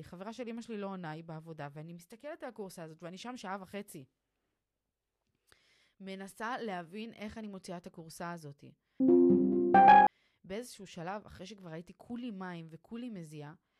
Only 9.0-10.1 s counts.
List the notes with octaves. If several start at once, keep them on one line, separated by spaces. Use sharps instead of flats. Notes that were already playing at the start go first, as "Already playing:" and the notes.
Already playing: C4
F4
G3
F4
G3 G5
G#5